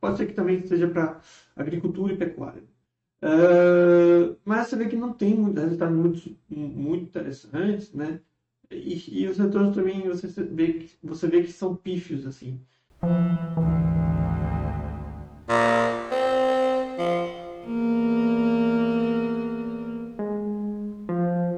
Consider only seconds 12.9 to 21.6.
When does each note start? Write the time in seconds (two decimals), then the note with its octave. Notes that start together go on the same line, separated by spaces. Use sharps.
13.03 E3 F3
13.57 G#1 D2 E3
15.49 A#2
16.12 C4
16.99 F3
17.66 E2 A#3
20.19 G#3
21.09 F3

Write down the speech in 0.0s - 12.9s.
Pode ser que também seja para agricultura e pecuária. Uh, mas você vê que não tem muito, resultados muito, muito interessantes, né? E, e os retornos também você vê, que, você vê que são pífios, assim.